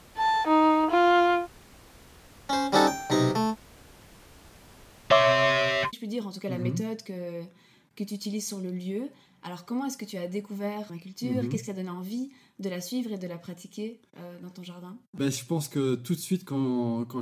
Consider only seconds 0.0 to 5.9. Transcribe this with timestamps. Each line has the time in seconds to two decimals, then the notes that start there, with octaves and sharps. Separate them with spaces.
0.18 A5
0.47 D#4
0.91 F4
2.49 C#4 C5
2.73 G3 C4 C#4 D#4 F#4 A4
2.87 G5
3.10 B1 C3 D#4 A#5
3.35 A3
5.11 G4 C#5 E5 C6 D6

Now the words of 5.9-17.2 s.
je puis dire, en tout cas la Mhm. méthode que, que tu utilises sur le lieu. Alors comment est-ce que tu as découvert la permaculture? Mhm. Qu'est-ce qui t'a donné envie de la suivre et de la pratiquer euh, dans ton jardin? Ben, je pense que tout de suite, quand, quand